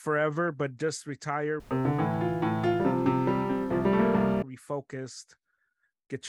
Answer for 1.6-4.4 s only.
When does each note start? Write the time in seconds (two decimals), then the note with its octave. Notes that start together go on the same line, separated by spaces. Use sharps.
1.71 C3
1.85 D3
1.98 A2 E3
2.21 F4
2.42 A2
2.63 F4
2.80 G3
2.85 C3 F3
3.06 C3
3.27 G3
3.49 C4
3.70 C2 F3
3.85 G3
3.93 A3
3.99 A#3
4.14 C2 A#3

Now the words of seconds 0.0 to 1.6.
forever, but just retire,